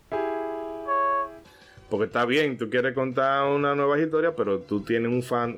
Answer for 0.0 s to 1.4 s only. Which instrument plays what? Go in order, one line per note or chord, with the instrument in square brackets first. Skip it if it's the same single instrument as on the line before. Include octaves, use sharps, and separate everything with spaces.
[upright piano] E4 G4 G#4
[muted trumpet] C#5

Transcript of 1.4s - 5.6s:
Porque está bien, tú quieres contar una nueva historia, pero tú tienes un fan.